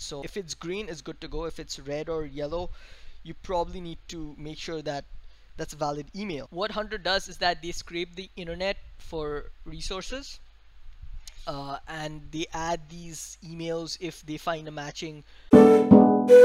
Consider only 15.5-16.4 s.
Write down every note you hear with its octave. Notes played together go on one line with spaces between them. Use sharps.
G#3 B3 D4 A4
G#3 B3 D4
B4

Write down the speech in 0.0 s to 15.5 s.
So if it's green it's good to go. If it's red or yellow you probably need to make sure that that's a valid email. What hunter does is that they scrape the internet for resources uh, and they add these emails if they find a matching